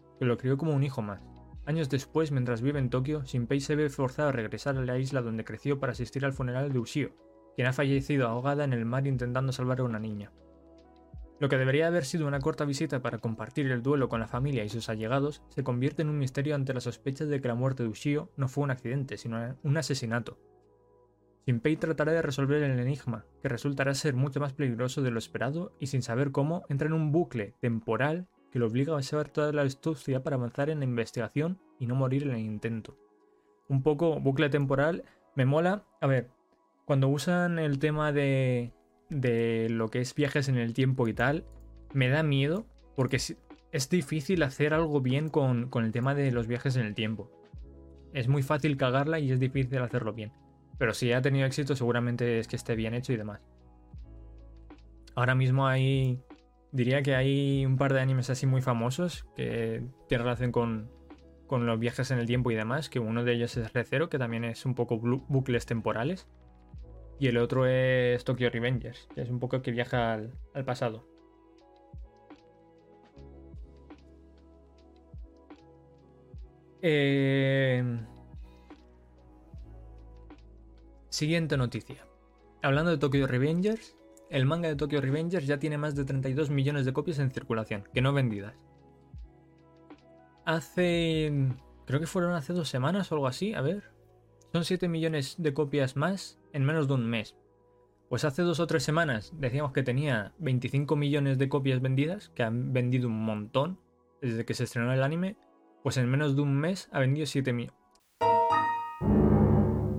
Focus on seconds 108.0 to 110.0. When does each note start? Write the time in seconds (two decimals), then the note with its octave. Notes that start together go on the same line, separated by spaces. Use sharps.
108.21 A#4 E5 A#5
108.50 A#5 D#6 A#6
109.02 G#1 D2 G3